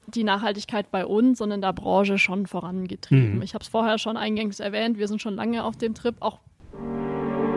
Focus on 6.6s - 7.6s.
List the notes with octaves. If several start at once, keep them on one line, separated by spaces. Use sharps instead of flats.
D3 G3 A#3 C#4